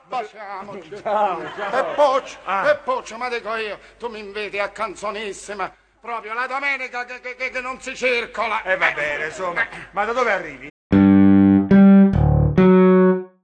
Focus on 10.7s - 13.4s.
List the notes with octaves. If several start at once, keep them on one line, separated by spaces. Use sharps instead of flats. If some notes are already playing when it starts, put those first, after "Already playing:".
G2
G3
D1
F#3